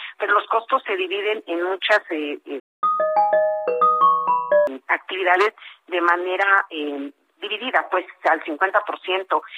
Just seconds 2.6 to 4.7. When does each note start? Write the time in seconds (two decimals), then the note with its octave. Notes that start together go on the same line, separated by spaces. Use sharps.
2.83 D#6
3.00 D#5
3.16 G#5
3.33 D#5
3.68 B4
3.81 D#6
4.01 C#6
4.27 B5
4.52 D5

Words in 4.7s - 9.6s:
actividades de manera eh, dividida pues al 50%